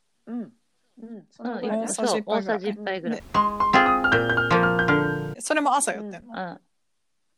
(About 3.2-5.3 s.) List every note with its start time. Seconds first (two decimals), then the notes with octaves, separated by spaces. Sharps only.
3.34 G#3 C6
3.60 C6
3.73 C4 F4 G#4
3.86 D#6
4.04 F6
4.12 A#2 G6
4.30 G6
4.37 F6
4.51 F3 A#3
4.63 F6
4.79 G6
4.88 D3 F6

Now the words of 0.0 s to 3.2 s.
うんうんそうん、のぐらいだよ大さじ一杯ぐらい。そう大さじ一杯ぐらい。